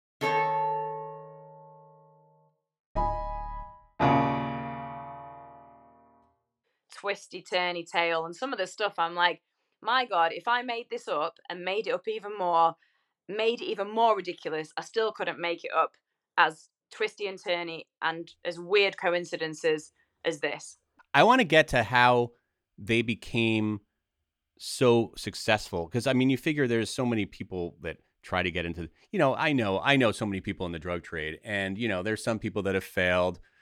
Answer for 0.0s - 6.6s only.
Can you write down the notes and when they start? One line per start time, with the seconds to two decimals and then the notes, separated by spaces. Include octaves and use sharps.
0.21 D#3 A4 C#5 A5
2.95 D1 D#5 G#5 B5
3.99 D#2 A#2 C#3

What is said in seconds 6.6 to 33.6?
twisty, turny tale. And some of the stuff I'm like, my God, if I made this up and made it up even more, made it even more ridiculous, I still couldn't make it up as twisty and turny and as weird coincidences as this. I want to get to how they became so successful because I mean, you figure there's so many people that try to get into you know i know i know so many people in the drug trade and you know there's some people that have failed